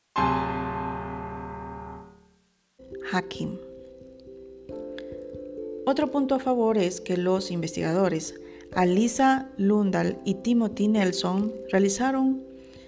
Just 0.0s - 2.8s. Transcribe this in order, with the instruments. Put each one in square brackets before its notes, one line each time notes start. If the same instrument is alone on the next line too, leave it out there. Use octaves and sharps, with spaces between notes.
[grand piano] D1 C3 G#5 A5 C6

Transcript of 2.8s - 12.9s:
Hakim. Otro punto a favor es que los investigadores Alisa Lundal y Timothy Nelson realizaron